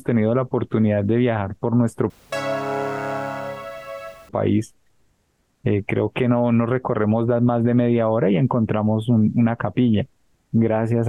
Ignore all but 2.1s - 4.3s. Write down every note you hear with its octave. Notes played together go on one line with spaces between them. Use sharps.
G#2 C#3 C#5 E5